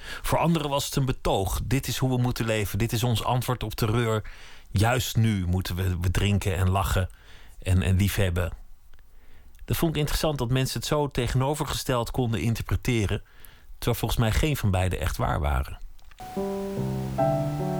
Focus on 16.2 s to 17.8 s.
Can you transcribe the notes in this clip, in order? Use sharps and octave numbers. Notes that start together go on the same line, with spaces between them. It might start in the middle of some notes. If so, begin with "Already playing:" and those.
Already playing: F#5
G3
C2
D3 E5 G5
F#3